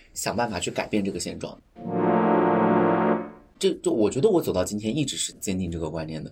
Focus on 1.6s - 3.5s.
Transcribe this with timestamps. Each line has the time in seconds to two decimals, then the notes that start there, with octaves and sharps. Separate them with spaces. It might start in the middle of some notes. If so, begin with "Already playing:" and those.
1.78 A2 D3 F3 F#3 A#3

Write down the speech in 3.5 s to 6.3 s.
这就我觉得我走到今天一直是坚定这个观念的。